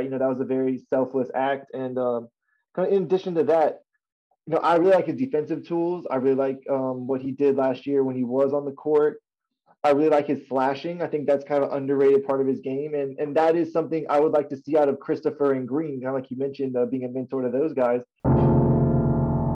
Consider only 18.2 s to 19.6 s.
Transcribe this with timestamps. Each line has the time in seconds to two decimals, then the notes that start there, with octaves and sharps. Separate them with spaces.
18.25 F1 D#2 C#3 F3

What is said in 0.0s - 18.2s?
You know, that was a very selfless act. And um, in addition to that, you know, I really like his defensive tools. I really like um, what he did last year when he was on the court. I really like his slashing. I think that's kind of underrated part of his game, and and that is something I would like to see out of Christopher and Green. Kind of like you mentioned, uh, being a mentor to those guys.